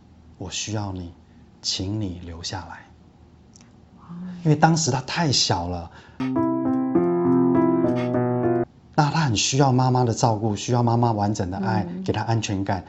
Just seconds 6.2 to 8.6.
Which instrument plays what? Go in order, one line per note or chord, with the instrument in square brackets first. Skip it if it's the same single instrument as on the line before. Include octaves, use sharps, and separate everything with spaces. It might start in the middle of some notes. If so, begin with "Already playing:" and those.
Already playing: [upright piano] C3
E4
C4
F3
C3
E4
B2
B2
F4